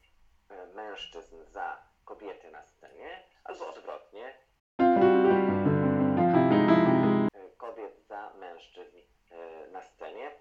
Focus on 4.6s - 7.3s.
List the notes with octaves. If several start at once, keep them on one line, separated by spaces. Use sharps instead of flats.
C4 F4
G3
F#4
C4
G4
G3
G2
D3
C4
C4
F3 F4
C3 E4
G#3 D#4
F3 E4
C3
G#3